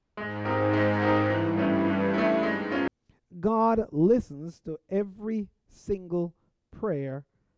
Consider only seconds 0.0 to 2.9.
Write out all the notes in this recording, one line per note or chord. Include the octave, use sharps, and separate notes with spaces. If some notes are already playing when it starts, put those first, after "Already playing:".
G#2 G#3
C4 D#4 G4 A#4
G#3
C4 D#4 G4 A#4
G2 E3
A3 C#4 E4
E3
A3 C#4 E4
G#2 G#3
C#4 F4